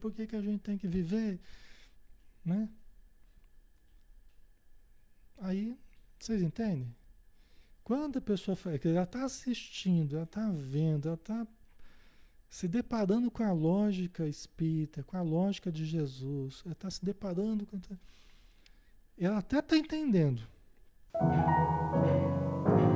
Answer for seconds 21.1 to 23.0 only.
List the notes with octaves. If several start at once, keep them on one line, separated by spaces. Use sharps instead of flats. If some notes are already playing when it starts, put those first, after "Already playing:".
E5
F#1 E2 D#3 F#5
F#5
G#5
A#5
B4
F#1 F#2 E3 B3 C#5
B4
C#5
A#1 G#2 D#3 F#3 A#3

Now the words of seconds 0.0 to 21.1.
Por que, que a gente tem que viver? Né? Aí, vocês entendem? Quando a pessoa que ela está assistindo, ela está vendo, ela está se deparando com a lógica espírita, com a lógica de Jesus, ela está se deparando com. Ela até está entendendo.